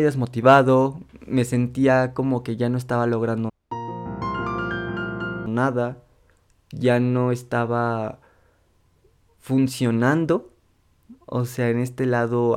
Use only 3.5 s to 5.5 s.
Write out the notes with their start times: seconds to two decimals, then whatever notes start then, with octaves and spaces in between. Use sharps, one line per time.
3.71 A#2 A#5
3.88 F3
4.06 C2
4.21 C2 C6
4.34 F6
4.39 A#2
4.46 D6
4.55 F3 F6
4.71 C2 G6
4.88 C2
4.97 F6
5.05 A#2
5.20 F3 F6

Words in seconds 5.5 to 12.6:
nada, ya no estaba funcionando, o sea, en este lado